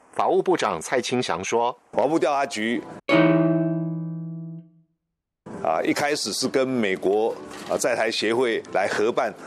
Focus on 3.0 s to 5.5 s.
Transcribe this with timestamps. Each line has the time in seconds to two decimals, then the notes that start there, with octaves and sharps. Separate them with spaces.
3.09 E3 D#4 E4 C#5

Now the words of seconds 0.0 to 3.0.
法务部长蔡清祥说：“法务调查局